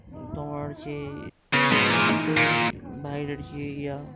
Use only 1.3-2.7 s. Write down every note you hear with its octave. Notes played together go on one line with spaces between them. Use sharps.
C#3 B3
G#2 B2
A#2 E3
D#4
D#3
A#2
D#3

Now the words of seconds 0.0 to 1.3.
তোমার যে